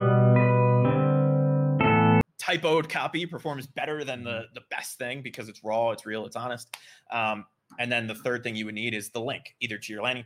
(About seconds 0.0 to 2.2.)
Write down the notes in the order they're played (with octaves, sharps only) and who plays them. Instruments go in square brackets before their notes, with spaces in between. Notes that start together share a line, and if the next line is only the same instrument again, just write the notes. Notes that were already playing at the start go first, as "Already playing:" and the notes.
Already playing: [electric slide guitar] B2 G3 B3
B4
D3 G3 C4
A2 E3 B3 A4